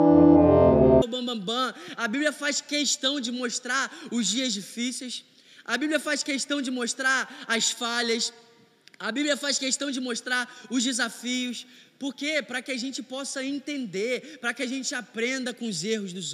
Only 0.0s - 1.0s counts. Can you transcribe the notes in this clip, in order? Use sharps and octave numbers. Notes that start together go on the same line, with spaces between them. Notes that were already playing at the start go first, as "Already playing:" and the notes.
Already playing: E3 D4
F2
F2
C3
D2 C4
C3